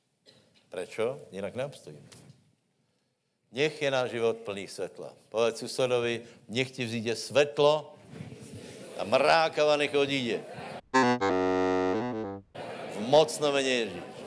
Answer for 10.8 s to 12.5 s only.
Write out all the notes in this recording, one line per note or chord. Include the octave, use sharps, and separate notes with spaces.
C3
B2
G2
F#2
A2
B2
A2
G2